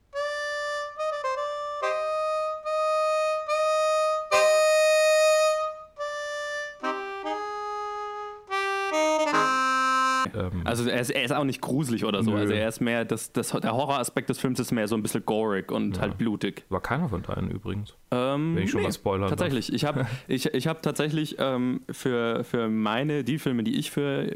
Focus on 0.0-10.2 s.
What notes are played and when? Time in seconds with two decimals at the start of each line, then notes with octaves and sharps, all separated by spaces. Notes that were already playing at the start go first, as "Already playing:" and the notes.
0.15 D5
0.99 D#5
1.11 D5
1.24 C5
1.37 D5
1.82 G4 C5 D#5
2.65 D#5
3.49 D#5
4.32 G4 C5 D#5
5.99 D5
6.83 C4 D#4 G4
7.24 D#4 G#4
8.50 G4
8.92 D#4
9.18 D#4
9.26 D4
9.33 D#3 G#3 C4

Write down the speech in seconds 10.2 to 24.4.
Ähm. also er ist, er ist auch nicht gruselig oder so. Nö. Also er ist mehr, das, das, der Horroraspekt des Films ist mehr so ein bisschen gorig und Ja. halt blutig. war keiner von deinen übrigens. Ähm, Wenn ich schon nee, was spoilern darf. Tatsächlich. Ich habe ich, ich hab tatsächlich ähm, für, für meine, die Filme, die ich für,